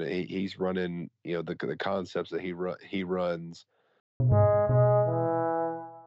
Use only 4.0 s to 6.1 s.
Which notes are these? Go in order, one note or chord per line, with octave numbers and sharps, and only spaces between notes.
B2
G#2 G#3
B2 G#3
E3